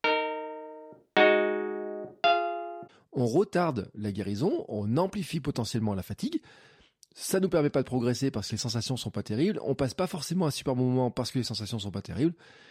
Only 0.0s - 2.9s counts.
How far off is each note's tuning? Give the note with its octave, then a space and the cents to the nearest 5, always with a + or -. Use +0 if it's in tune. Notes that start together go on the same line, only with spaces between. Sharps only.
D#4 +0 A#4 -25
G#3 +0 D#4 +0 F#4 +0
F4 +0 G#4 +0 F5 -20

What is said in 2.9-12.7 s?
On retarde la guérison, on amplifie potentiellement la fatigue. Ça nous permet pas de progresser parce que les sensations sont pas terribles. On passe pas forcément un super moment parce que les sensations sont pas terribles.